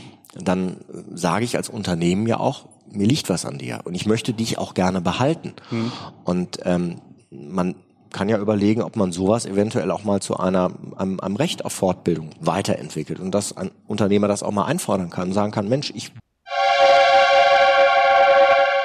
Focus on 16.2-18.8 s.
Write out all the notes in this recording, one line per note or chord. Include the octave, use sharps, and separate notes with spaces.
C#5 F5 G5